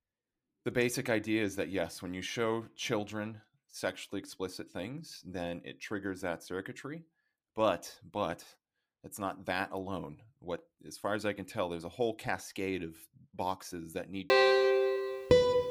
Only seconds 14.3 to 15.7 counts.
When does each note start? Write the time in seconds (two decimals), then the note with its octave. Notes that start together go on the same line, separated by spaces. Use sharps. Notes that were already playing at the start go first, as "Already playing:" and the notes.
Already playing: G4 C5
15.31 B4